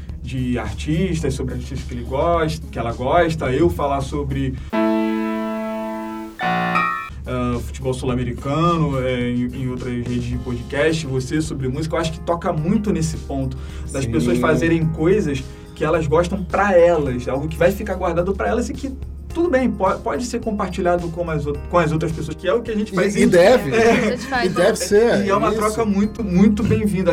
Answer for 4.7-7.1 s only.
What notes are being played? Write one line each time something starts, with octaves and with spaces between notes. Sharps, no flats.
A3 E4
A#1 F#5 A6
C#6 D#6 E6 A#6 D7 D#7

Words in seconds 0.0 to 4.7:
de artistas, sobre artistas que ele gosta, que ela gosta, eu falar sobre